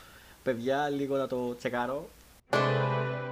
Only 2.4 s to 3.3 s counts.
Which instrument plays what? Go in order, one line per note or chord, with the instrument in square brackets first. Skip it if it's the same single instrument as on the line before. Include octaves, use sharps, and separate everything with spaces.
[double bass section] C3 [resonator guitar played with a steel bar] G#3 A3 C5 [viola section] C4 B4 [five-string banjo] D4